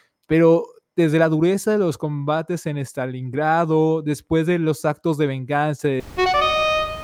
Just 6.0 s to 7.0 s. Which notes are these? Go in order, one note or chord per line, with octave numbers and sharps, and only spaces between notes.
F#4
F#5
D5
D#5